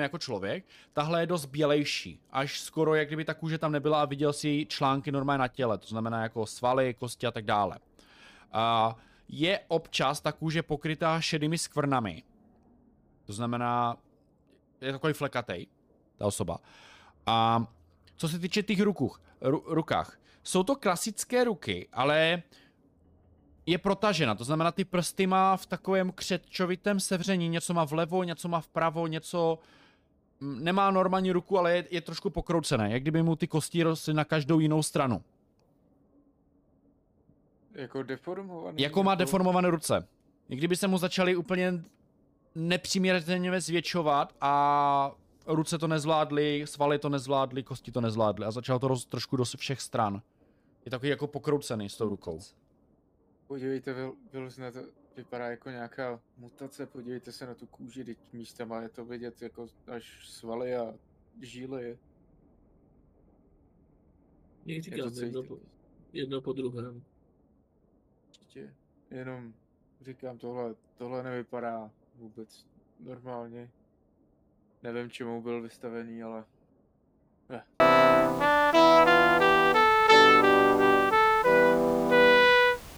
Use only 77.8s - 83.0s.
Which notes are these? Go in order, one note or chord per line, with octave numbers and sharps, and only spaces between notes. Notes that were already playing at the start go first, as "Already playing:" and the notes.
Already playing: C3 E3 B3 D4 E4
D4
E3 B3 D4 E4
F4
G4
A4
B2 G3 D4 A4
G4
G4
A4
E3 G3 B3 B4
B4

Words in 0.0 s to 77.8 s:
jako člověk, tahle je dost bělejší, až skoro jak kdyby ta kůže tam nebyla a viděl si články normálně na těle, to znamená jako svaly, kosti a tak dále. A je občas ta kůže pokrytá šedými skvrnami, to znamená, je takový flekatej, ta osoba. A co se týče těch rukuch, ru, rukách, jsou to klasické ruky, ale je protažena, to znamená ty prsty má v takovém křečovitém sevření, něco má vlevo, něco má vpravo, něco mm, nemá normální ruku, ale je, je trošku pokroucené, jak kdyby mu ty kosti rostly na každou jinou stranu. Jako deformovaný? Jako má deformované ruce. Kdyby se mu začaly úplně nepřiměřeně zvětšovat a ruce to nezvládly, svaly to nezvládly, kosti to nezvládly a začalo to roz, trošku do všech stran. Je takový jako pokroucený s tou rukou. Podívejte, vyl, vyložené to vypadá jako nějaká mutace, podívejte se na tu kůži, teď místama je to vidět jako až svaly a žíly. Jak Je říkám, to jedno po, jedno po druhém. Jenom říkám, tohle, tohle nevypadá vůbec normálně. Nevím, čemu byl vystavený, ale... Ne,